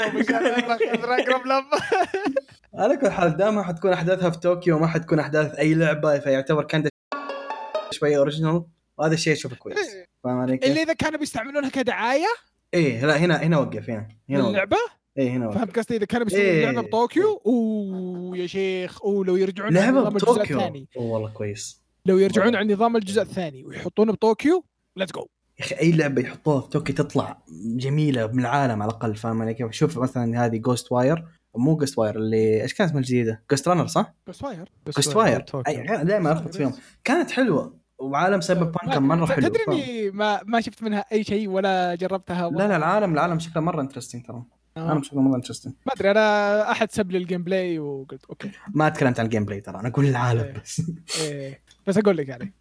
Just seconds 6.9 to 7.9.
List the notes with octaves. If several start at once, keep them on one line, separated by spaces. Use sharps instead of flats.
C#4
C#5
A5
D#5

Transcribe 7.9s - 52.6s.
شوية original وهذا الشيء أشوفه كويس. فاهم علي كيف؟ اللي إذا كانوا بيستعملونها كدعاية؟ إيه لا هنا هنا وقف هنا هنا وقف. اللعبه إيه هنا وقف. فهمت قصدي؟ إذا كانوا بيسوون إيه. لعبة بطوكيو أوه يا شيخ أوه لو يرجعون لعبة نظام الجزء بطوكيو الثاني. أوه والله كويس. لو يرجعون عن نظام الجزء الثاني ويحطونه بطوكيو let's go يا أخي أي لعبة يحطوها في طوكيو تطلع جميلة من العالم على الأقل فاهم علي كيف؟ شوف مثلا هذه Ghostwire مو Ghostwire اللي إيش كانت اسمها الجديدة؟ Ghostrunner صح؟ بس فاير Ghostwire أي دائما أربط فيهم. كانت حلوة وعالم cyberpunk كان مرة حلو تدري؟ إني ما ما شفت منها أي شيء ولا جربتها لا لا العالم العالم شكله مرة interesting ترى. العالم شكله مرة interesting ما أدري أنا أحد سب لي ال gameplay وقلت okay. ما تكلمت عن ال gameplay ترى أنا أقول العالم إيه. بس. إيه. بس أقول لك يعني.